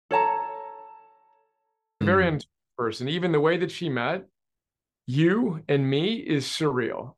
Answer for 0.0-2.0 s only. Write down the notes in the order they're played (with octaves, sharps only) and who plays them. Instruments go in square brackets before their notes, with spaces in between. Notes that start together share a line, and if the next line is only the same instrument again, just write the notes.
[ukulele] A4 C#5 A5 A#5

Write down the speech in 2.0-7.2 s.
a very mm. intuitive person. Even the way that she met you and me is surreal.